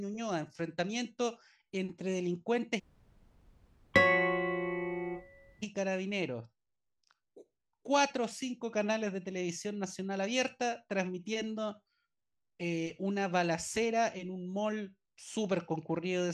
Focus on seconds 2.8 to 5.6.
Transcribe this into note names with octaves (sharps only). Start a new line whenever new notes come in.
F3 F#4 C#5 C#6 B6